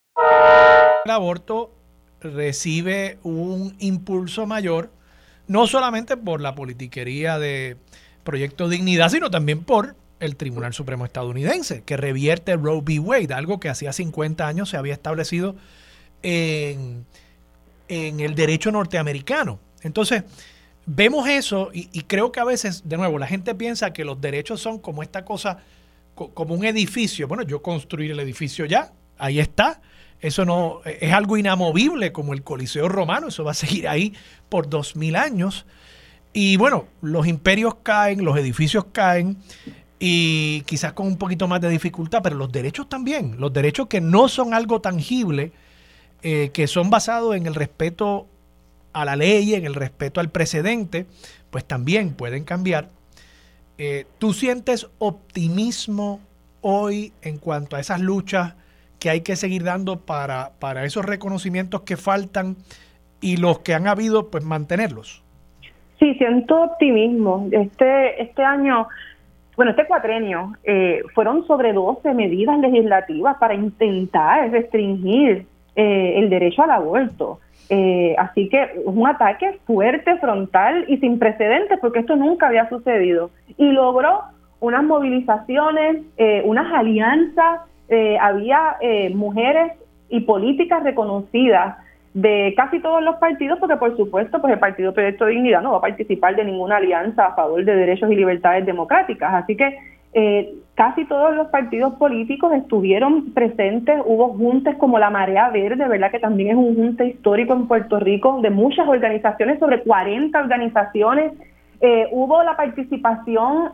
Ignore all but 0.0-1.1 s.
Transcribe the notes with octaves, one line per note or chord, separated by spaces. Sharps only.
A4 A#4 D#5 F#5 A#5 B5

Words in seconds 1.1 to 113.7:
el aborto recibe un impulso mayor, no solamente por la politiquería de Proyecto Dignidad, sino también por el Tribunal Supremo estadounidense, que revierte Roe v. Wade, algo que hacía 50 años se había establecido en, el derecho norteamericano. Entonces, vemos eso y, y, creo que a veces, de nuevo, la gente piensa que los derechos son como esta cosa, como un edificio. Bueno, yo construir el edificio ya, ahí está. Eso no es algo inamovible como el Coliseo romano, eso va a seguir ahí por dos mil años. Y bueno, los imperios caen, los edificios caen y quizás con un poquito más de dificultad, pero los derechos también, los derechos que no son algo tangible, eh, que son basados en el respeto a la ley, en el respeto al precedente, pues también pueden cambiar. Eh, ¿Tú sientes optimismo hoy en cuanto a esas luchas que hay que seguir dando para, para esos reconocimientos que faltan y los que han habido, pues mantenerlos. Sí, siento optimismo. Este, este año, bueno, este cuatrenio, eh, fueron sobre 12 medidas legislativas para intentar restringir eh, el derecho al aborto. Eh, así que un ataque fuerte, frontal y sin precedentes, porque esto nunca había sucedido. Y logró unas movilizaciones, unas alianzas eh, había eh, mujeres y políticas reconocidas de casi todos los partidos, porque por supuesto pues el Partido Proyecto de Dignidad no va a participar de ninguna alianza a favor de derechos y libertades democráticas. Así que eh, casi todos los partidos políticos estuvieron presentes, hubo juntes como la Marea Verde, ¿verdad? Que también es un junte histórico en Puerto Rico de muchas organizaciones, sobre 40 organizaciones eh, hubo la participación